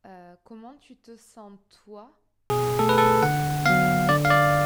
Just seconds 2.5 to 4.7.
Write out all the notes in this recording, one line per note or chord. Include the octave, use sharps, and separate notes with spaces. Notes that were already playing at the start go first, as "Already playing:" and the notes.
Already playing: B2 G#4
A3 A4
B4
A4
D3 F#5
F#3 B3 F5
D3 D5
F5
D5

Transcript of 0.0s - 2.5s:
euh, comment tu te sens, toi,